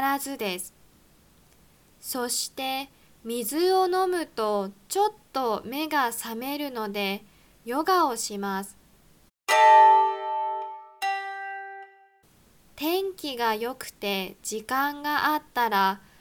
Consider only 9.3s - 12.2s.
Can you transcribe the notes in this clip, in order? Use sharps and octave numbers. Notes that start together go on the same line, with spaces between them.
G4 A4 D#5 A5
G4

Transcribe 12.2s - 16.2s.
天気が良くて時間があったら